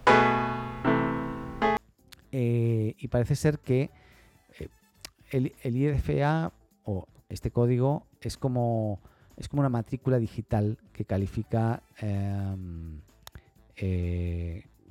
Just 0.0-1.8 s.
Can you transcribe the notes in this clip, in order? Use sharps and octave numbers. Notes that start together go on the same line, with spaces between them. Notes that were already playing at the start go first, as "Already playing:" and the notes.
B2 A3 G#4 B4
C3 E3 A3
A3 G#4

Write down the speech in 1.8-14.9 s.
Eh, y parece ser que el, el, IDFA o este código es como es como una matrícula digital que califica em, eh,